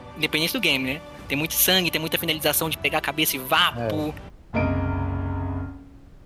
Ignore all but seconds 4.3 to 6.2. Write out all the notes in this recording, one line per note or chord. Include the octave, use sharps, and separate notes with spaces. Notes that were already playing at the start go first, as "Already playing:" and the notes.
F#1 C2 A#3 D#5 D7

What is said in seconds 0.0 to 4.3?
independente do game, né? Tem muito sangue, tem muita finalização de pegar a cabeça e vapo.